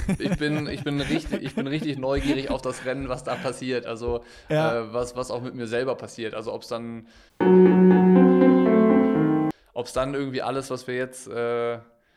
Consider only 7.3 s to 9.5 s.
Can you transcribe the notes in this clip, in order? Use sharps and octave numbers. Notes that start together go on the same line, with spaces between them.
F#3
F#3
F#3
C4
C4
A3
C4
D#3